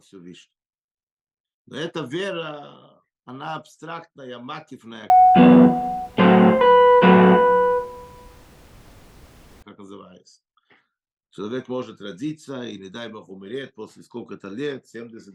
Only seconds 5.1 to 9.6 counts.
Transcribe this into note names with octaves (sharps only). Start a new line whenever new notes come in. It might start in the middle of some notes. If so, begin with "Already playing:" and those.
Already playing: F#5
F#2 E3 B3
A2 F#3 A3 C5
B4
A2 F#3 A3 B4